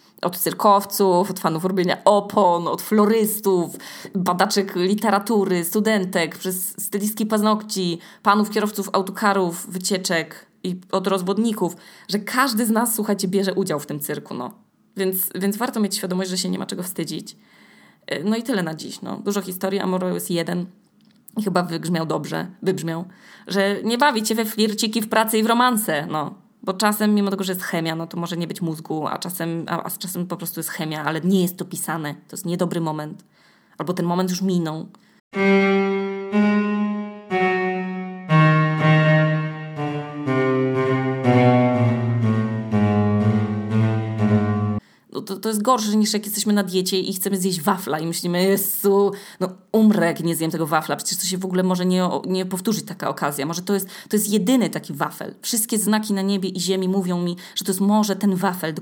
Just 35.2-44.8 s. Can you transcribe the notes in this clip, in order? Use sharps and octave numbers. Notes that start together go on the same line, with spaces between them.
G3
G#3
F#3
D#3
D#3
D3
C3
C3
B2
A#2
A2
G#2
A2
A2
G#2